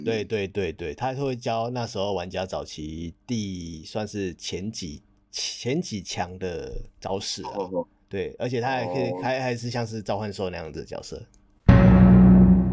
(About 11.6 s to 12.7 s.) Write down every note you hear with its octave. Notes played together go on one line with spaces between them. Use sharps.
B1 F2 A#2 F#3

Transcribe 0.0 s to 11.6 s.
对对对对，他会教那时候玩家早期第算是前几前几强的招式啊。对，而且他还可以，还、哦、还是像是召唤兽那样子的角色。